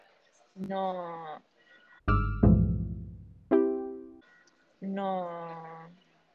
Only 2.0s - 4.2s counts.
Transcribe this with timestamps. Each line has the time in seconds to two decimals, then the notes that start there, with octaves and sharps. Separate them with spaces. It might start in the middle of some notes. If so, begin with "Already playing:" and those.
2.08 G1 G#2 D6 E6 F6
2.43 B1 F#2 A2 E3 F3 G#3
3.51 C4 E4 G4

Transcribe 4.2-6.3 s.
no,